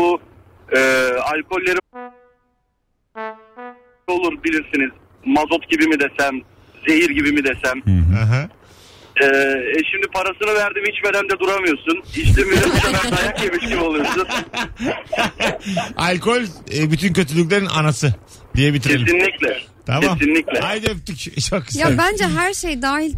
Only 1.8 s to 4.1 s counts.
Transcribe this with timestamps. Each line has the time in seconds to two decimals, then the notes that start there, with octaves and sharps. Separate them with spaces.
1.95 B3
3.16 A3
3.57 B3